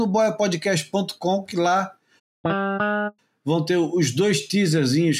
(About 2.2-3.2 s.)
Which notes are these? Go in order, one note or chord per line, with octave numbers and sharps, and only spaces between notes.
E3
G3
G#3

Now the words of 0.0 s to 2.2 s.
boiapodcast.com que lá